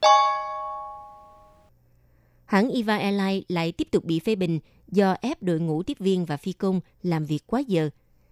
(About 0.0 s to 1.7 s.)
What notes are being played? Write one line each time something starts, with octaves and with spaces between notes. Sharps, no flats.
D#5 G#5 C#6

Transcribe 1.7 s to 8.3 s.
Hãng Eva Airlines lại tiếp tục bị phê bình do ép đội ngũ tiếp viên và phi công làm việc quá giờ–